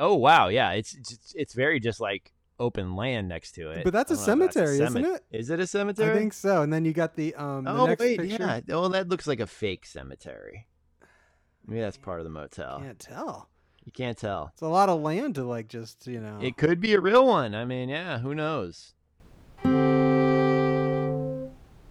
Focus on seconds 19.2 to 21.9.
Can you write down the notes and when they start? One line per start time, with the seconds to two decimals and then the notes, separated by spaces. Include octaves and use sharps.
19.64 D3 C4 G4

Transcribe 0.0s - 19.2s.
Oh wow. Yeah. It's it's, it's very just like open land next to it. But that's a don't know if cemetery, isn't it? Is it a cemetery? I think so. And then you got the um the oh next wait, picture. yeah. Oh, that looks like a fake cemetery. Maybe that's part of the motel. Can't tell. You can't tell. It's a lot of land to like just, you know. It could be a real one. I mean, yeah, who knows?